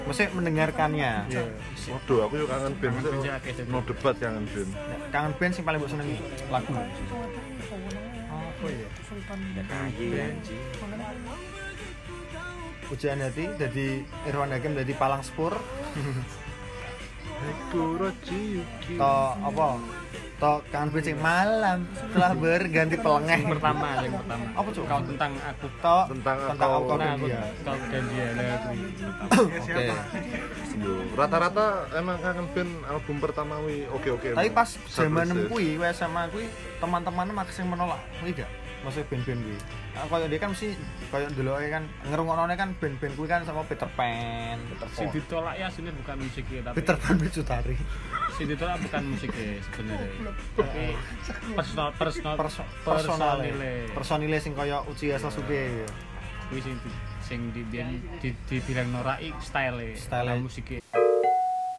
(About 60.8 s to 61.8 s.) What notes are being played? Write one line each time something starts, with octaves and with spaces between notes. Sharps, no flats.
F#4 A4 A#4 D5 F5
F#5